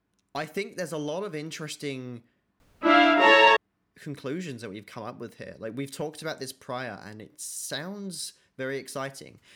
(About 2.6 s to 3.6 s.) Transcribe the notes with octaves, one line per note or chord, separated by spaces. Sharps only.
D4 E4 E5 F5
E4 A4 C#5 A5 A#5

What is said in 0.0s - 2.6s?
I think there's a lot of interesting